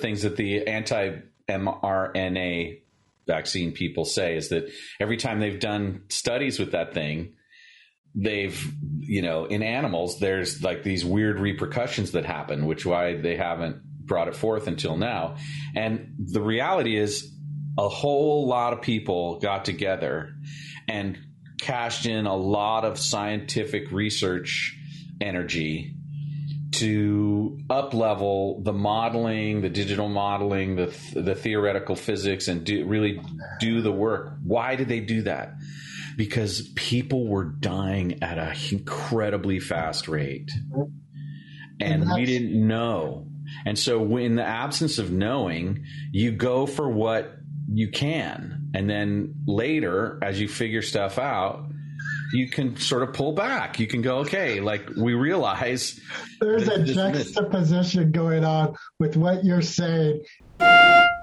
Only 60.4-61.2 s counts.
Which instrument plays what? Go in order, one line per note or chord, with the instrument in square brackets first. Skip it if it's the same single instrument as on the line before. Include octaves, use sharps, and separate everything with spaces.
[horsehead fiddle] F5